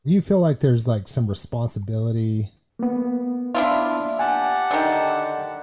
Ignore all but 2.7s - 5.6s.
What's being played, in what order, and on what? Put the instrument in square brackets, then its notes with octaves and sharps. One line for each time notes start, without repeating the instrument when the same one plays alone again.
[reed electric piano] A#3 B3
[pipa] D4 E4 F4
[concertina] G4 F#5 A5 [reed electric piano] G#5
[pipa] D3 D#3